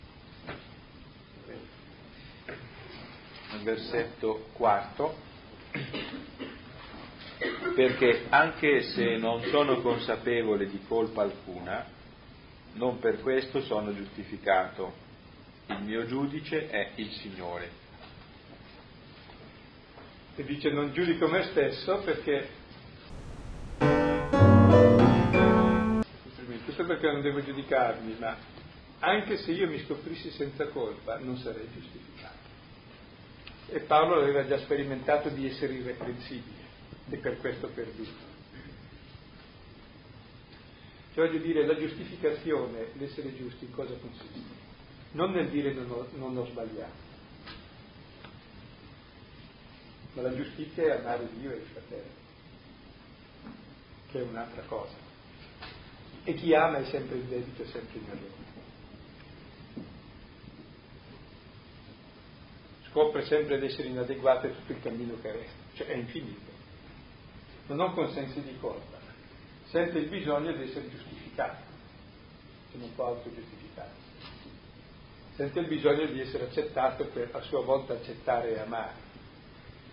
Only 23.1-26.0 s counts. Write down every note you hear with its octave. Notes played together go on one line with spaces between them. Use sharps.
E2 D3
G2 A#2 C#4
E4 B4 D5
C2 F3
E2 F#3 A3 D7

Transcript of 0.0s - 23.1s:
versetto quarto, perché anche se non sono consapevole di colpa alcuna, non per questo sono giustificato. Il mio giudice è il Signore. E dice non giudico me stesso perché,